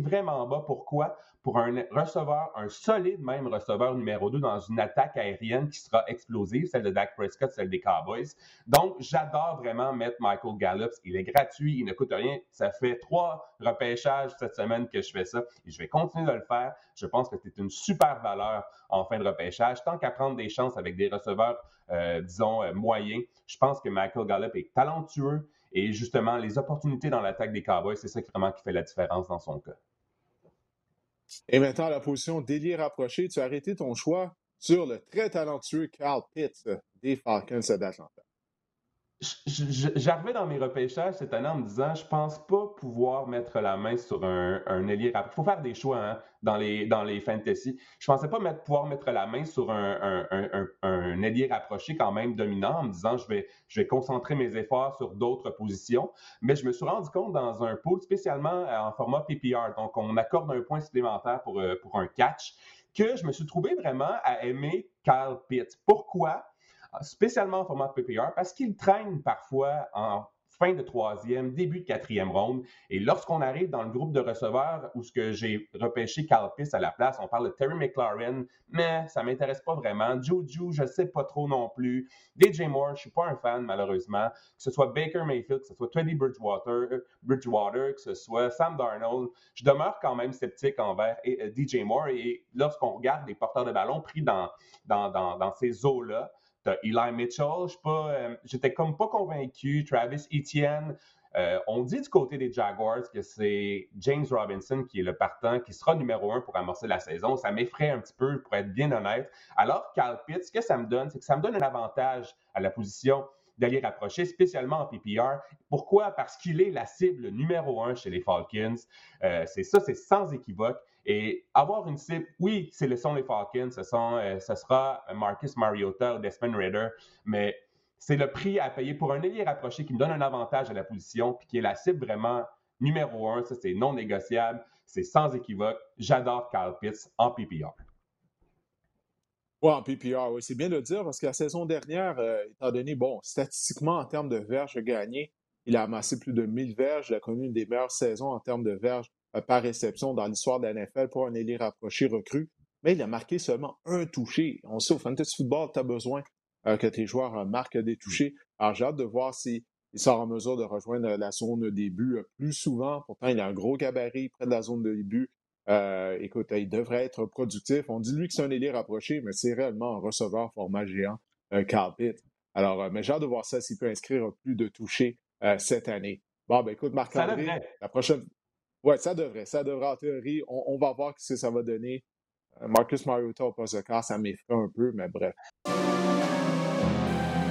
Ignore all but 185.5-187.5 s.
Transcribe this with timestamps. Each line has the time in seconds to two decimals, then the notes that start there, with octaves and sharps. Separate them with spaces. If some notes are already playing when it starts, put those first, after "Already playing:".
185.65 C#3 F#3 B3 D4 F4 D5
186.21 E3 G3 C4 D#4 C#5
186.78 E2 C3 F3 G#3 B3
187.07 G5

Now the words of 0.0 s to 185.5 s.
vraiment bas. Pourquoi? Pour un receveur, un solide même receveur numéro 2 dans une attaque aérienne qui sera explosive, celle de Dak Prescott, celle des Cowboys. Donc, j'adore vraiment mettre Michael Gallup. Il est gratuit, il ne coûte rien. Ça fait trois repêchages cette semaine que je fais ça et je vais continuer de le faire. Je pense que c'est une super valeur en fin de repêchage. Tant qu'à prendre des chances avec des receveurs, euh, disons, euh, moyens, je pense que Michael Gallup est talentueux et justement, les opportunités dans l'attaque des Cowboys, c'est ça qui qui fait la différence dans son cas. Et maintenant, la position d'ailier rapproché, tu as arrêté ton choix sur le très talentueux Carl Pitts des Falcons d'Atlanta j'arrivais dans mes repêchages cette année en me disant, je pense pas pouvoir mettre la main sur un, un ailier. Il faut faire des choix hein, dans les dans les fantasy. Je pensais pas pouvoir mettre la main sur un, un, un, ailier rapproché quand même dominant en me disant, je vais je vais concentrer mes efforts sur d'autres positions. Mais je me suis rendu compte dans un pool spécialement euh, en format PPR, donc on accorde un point supplémentaire pour euh, pour un catch, que je me suis trouvé vraiment à aimer Kyle Pitts. Pourquoi? Spécialement en format PPR, parce qu'il traîne parfois en fin de troisième, début de quatrième ronde. Et lorsqu'on arrive dans le groupe de receveurs où ce que j'ai repêché Carl Pitts à la place, on parle de Terry McLaurin, mais ça m'intéresse pas vraiment. Juju, je sais pas trop non plus. DJ Moore, je suis pas un fan malheureusement. Que ce soit Baker Mayfield, que ce soit Teddy Bridgewater, Bridgewater, que ce soit Sam Darnold, je demeure quand même sceptique envers euh, DJ Moore. Et lorsqu'on regarde les porteurs de ballon pris dans, dans, dans, dans ces eaux-là, Eli Mitchell, euh, j'étais comme pas convaincu. Travis Etienne. Euh, on dit du côté des Jaguars que c'est James Robinson qui est le partant, qui sera numéro un pour amorcer la saison. Ça m'effraie un petit peu, pour être bien honnête. Alors, Carl Pitts, ce que ça me donne, c'est que ça me donne un avantage à la position d'aller rapprocher, spécialement en PPR. Pourquoi? Parce qu'il est la cible numéro un chez les Falcons. Euh, c'est ça, c'est sans équivoque. Et avoir une cible, oui, c'est le son des Falcons, ce, sont, euh, ce sera Marcus Mariota ou Desmond Ritter, mais c'est le prix à payer pour un ailier rapproché qui me donne un avantage à la position, puis qui est la cible vraiment numéro un. Ça, c'est non négociable, c'est sans équivoque. J'adore Kyle Pitts en PPR. Oui, en PPR, oui, c'est bien de le dire parce que la saison dernière, euh, étant donné, bon, statistiquement, en termes de verges gagnées, il a amassé plus de 1000 verges. Il a connu une des meilleures saisons en termes de verges par réception dans l'histoire de la NFL pour un ailier rapproché recru. Mais il a marqué seulement un touché. On sait, au fantasy football, tu as besoin euh, que tes joueurs marquent des touchés. Alors, j'ai hâte de voir s'il sera en mesure de rejoindre la zone de début plus souvent. Pourtant, il a un gros gabarit près de la zone de début. Euh, écoute, il devrait être productif. On dit lui que c'est un ailier rapproché, mais c'est réellement un receveur format géant, un Carl Alors, euh, mais j'ai hâte de voir ça s'il peut inscrire plus de touchés euh, cette année. Bon, ben écoute, Marc-André, la prochaine. Ouais, ça devrait. Ça devrait en théorie. On, va voir ce que ça va donner. Marcus Mariota au poste de cas, ça m'effraie un peu, mais bref.